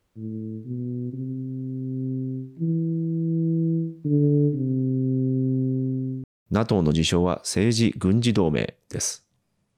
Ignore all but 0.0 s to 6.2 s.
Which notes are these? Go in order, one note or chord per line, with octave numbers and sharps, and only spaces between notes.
A2
B2
C3
E3
D3
C3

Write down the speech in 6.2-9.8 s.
NATO の自称は政治軍事同盟です。